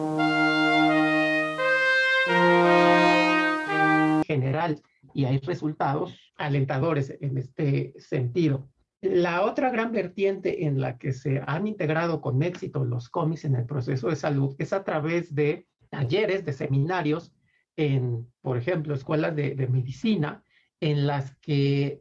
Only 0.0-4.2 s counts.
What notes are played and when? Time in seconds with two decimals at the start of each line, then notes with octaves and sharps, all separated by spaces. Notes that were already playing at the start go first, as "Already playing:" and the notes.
Already playing: D#3
0.19 F5
0.89 D#5
1.59 C5
2.28 F3 A#4
2.63 D#4
3.68 D#3 G4